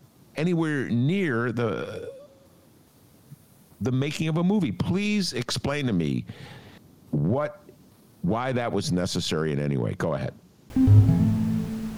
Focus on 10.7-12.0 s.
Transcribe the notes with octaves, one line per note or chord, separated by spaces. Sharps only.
C4
G#2
A#2
E3
A3